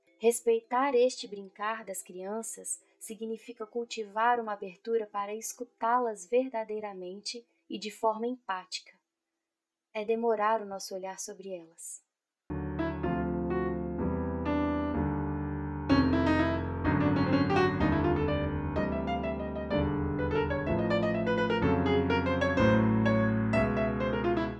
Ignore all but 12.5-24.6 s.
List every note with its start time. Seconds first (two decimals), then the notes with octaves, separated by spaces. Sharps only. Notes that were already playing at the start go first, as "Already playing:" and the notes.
Already playing: D#2 D3 F#3
12.79 E4
13.03 D2 C3 F3 F4
13.50 F#4
13.98 E2 C3 E3 G3
14.45 D4
14.94 D#2 D3 G3
15.89 F1 F2 C3 D#3 C#4
16.13 E4
16.26 D#4
16.39 E4
16.84 G#1 F#2 D3 F#3 D#4
17.00 D4
17.16 C#4
17.26 C4
17.33 C#4
17.50 G4
17.56 F#4
17.80 F1 D#2 D3 G3 D#4
17.92 E4
18.04 F4
18.16 A4
18.28 D5
18.75 D2 C3 E3 G3 D#5
18.92 E5
19.07 F5
19.23 E5
19.39 D#5
19.55 D#5
19.70 E1 D#2 D3 G3 D5
20.19 B4
20.31 A4
20.35 A#4
20.50 C#5
20.66 A1 A2 F3 E5
20.79 D#5
20.90 D5
21.03 D#5
21.14 E5
21.27 B4
21.38 B4
21.50 A#4
21.61 F2 C#3 F#3 A4
21.86 G#4
22.10 A#4
22.26 C5
22.41 C#5
22.57 A1 A2 F#3 C5
23.06 C#5
23.53 C#2 B2 G#3 E5
23.77 E5
24.00 C5
24.13 A#4
24.24 F4
24.37 E4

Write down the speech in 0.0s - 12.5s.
respeitar este brincar das crianças significa cultivar uma abertura para escutá-las verdadeiramente e de forma empática. É demorar o nosso olhar sobre elas.